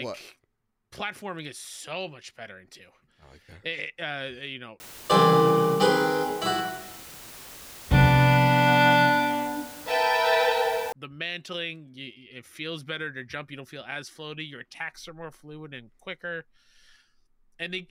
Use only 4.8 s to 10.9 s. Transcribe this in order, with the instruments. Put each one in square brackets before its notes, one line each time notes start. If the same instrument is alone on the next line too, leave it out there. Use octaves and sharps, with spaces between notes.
[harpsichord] C2 C#3 E3 E4 C5 D5
D#3 C4 G#4 B4
E4 F#4
[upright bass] C3 F3 [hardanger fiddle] B3 D4
[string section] A#4 B4 E5 G5 A5